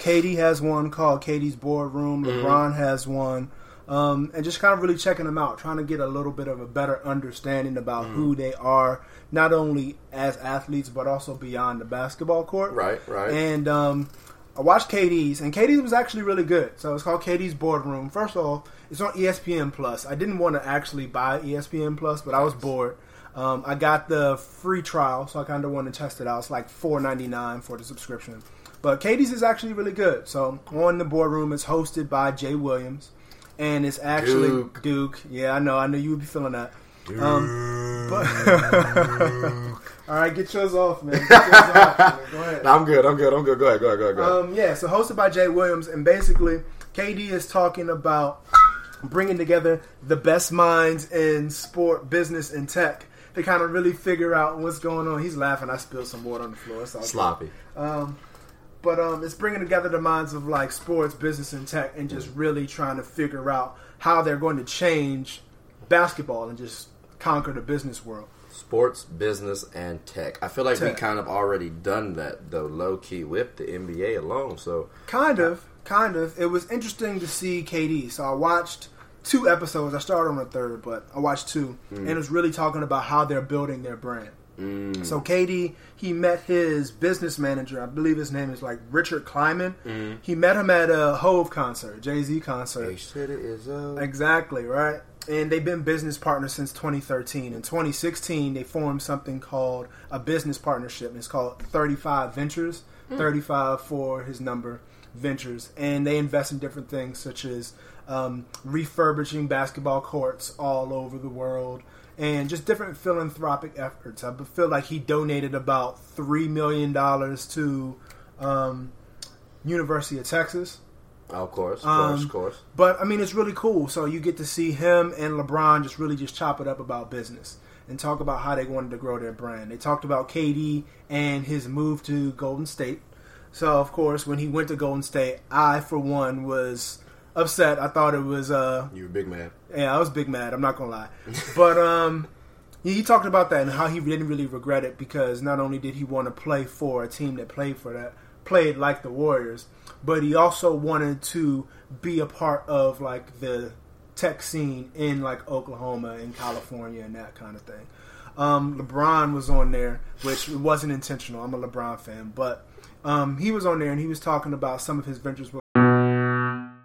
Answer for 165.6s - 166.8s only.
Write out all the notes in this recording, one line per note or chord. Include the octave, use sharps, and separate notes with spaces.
B2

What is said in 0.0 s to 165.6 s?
KD has one called KD's Boardroom. Mhm. LeBron has one. Um, and just kind of really checking them out, trying to get a little bit of a better understanding about Mm-hmm. who they are, not only as athletes but also beyond the basketball court. Right, right. And um, I watched KD's, and KD's was actually really good. So it's called KD's Boardroom. First of all, it's on ESPN Plus. I didn't want to actually buy ESPN Plus, but I was bored. Um, I got the free trial, so I kind of wanted to test it out. It's like four ninety nine for the subscription. But KD's is actually really good. So on the boardroom, it's hosted by Jay Williams, and it's actually Duke. Duke. Yeah, I know. I knew you would be feeling that. Um, but all right, get yours off, man. Get yours off, man. Go ahead. No, I'm good. I'm good. I'm good. Go ahead. Go ahead. Go ahead. Go ahead. Um, yeah, so hosted by Jay Williams, and basically, KD is talking about bringing together the best minds in sport, business, and tech to kind of really figure out what's going on. He's laughing. I spilled some water on the floor. It's all. Sloppy. Um, but um, it's bringing together the minds of like sports, business, and tech, and just really trying to figure out how they're going to change basketball and just conquer the business world. Sports, business, and tech. I feel like we kind of already done that though, low key with the NBA alone. So Kind of, kind of. It was interesting to see KD. So I watched two episodes. I started on the third, but I watched two, and it was really talking about how they're building their brand. mm, So KD, he met his business manager. I believe his name is like Richard Kleiman. Mhm. He met him at a Hove concert, Jay Z concert. H to the Izzo. Exactly right. And they've been business partners since 2013. In 2016, they formed something called a business partnership. It's called 35 Ventures. 35 for his number ventures, and they invest in different things such as um, refurbishing basketball courts all over the world. And just different philanthropic efforts. I feel like he donated about three million dollars to um, University of Texas. of course, of Um, course, of course. But I mean, it's really cool. So you get to see him and LeBron just really just chop it up about business and talk about how they wanted to grow their brand. They talked about KD and his move to Golden State. So of course, when he went to Golden State, I for one was upset. I thought it was uh You a big man. yeah, I was big mad. I'm not gonna lie, but um, he, he talked about that and how he didn't really regret it because not only did he want to play for a team that played for that, played like the Warriors, but he also wanted to be a part of like the tech scene in like Oklahoma and California and that kind of thing. Um, LeBron was on there, which wasn't intentional. I'm a LeBron fan, but um, he was on there and he was talking about some of his ventures with